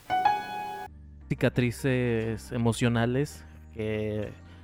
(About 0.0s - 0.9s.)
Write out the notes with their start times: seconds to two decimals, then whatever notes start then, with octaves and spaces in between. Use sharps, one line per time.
0.10 F#5
0.25 G#5